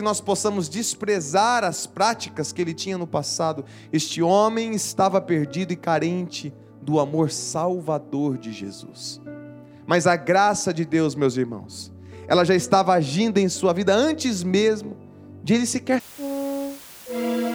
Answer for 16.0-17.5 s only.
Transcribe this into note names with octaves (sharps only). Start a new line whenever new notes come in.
C#4
A#3 E4 B4 F5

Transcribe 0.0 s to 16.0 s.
nós possamos desprezar as práticas que ele tinha no passado, este homem estava perdido e carente do amor salvador de Jesus. Mas a graça de Deus, meus irmãos, ela já estava agindo em sua vida antes mesmo de ele sequer